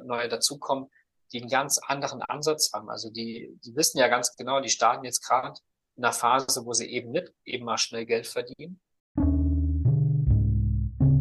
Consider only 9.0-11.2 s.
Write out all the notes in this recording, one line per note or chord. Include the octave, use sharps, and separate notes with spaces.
D#2 C#4 D4
B2 D3
C2 G#2
D1 G#1 C#3 C4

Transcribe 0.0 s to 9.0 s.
neue dazukommen, die einen ganz anderen Ansatz haben. Also die, die wissen ja ganz genau, die starten jetzt gerade in einer Phase, wo sie eben nicht eben mal schnell Geld verdienen,